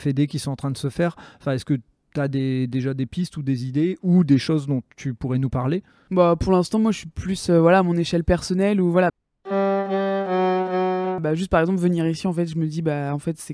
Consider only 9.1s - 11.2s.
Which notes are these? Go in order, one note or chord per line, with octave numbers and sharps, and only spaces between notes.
G3
G3
F#3
F#3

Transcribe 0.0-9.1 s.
Fédé qui sont en train de se faire? Enfin, est-ce que tu as des, déjà des pistes ou des idées ou des choses dont tu pourrais nous parler? Bah, pour l'instant, moi, je suis plus euh, voilà, à mon échelle personnelle ou voilà,